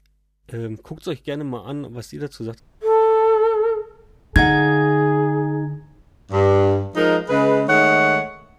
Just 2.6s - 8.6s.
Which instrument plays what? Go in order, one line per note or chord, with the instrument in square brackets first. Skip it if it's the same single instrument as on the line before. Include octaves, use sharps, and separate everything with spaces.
[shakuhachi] A4
[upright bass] D3 [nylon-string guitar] D#4 F5 F#5 [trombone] G#4 [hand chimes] G#6
[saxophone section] G2
F3 G#3 D#4 A#4
C#3 G#3 G#4 B4
D#3 G#3 A3 C#5 F#5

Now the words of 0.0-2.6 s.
ähm, guckt euch gerne mal an, was ihr dazu sagt.